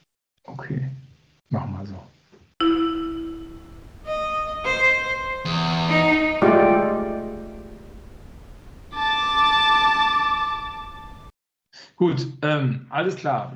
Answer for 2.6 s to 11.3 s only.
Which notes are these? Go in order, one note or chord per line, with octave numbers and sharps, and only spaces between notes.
E4
D#5
C5
E2
D#4
G#3 A3 F4 G4 D5 D#5
A5 D6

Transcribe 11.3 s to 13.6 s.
Gut, ähm, alles klar.